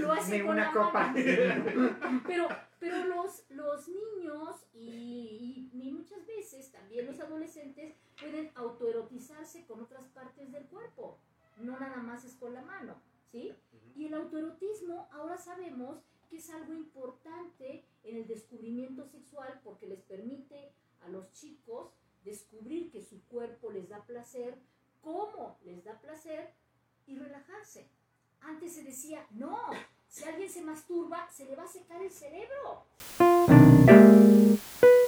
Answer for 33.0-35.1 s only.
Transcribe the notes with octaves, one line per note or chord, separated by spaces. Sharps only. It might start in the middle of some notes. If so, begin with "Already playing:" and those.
F4
B1 C3 D#3 D4
G#3 A#3 C4 G4 D5 E5
B4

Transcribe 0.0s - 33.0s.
lo hacen con una la copa. mano. Pero, pero los, los niños y, y- y muchas veces también los adolescentes pueden autoerotizarse con otras partes del cuerpo. No nada más es con la mano, ¿sí? Y el autoerotismo ahora sabemos que es algo importante en el descubrimiento sexual porque les permite a los chicos descubrir que su cuerpo les da placer, cómo les da placer y relajarse. Antes se decía, no, si alguien se masturba, se le va a secar el cerebro.